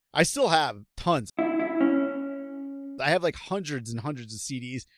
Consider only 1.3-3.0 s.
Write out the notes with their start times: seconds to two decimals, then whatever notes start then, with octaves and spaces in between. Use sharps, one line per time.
1.39 E4
1.60 E4
1.81 C#4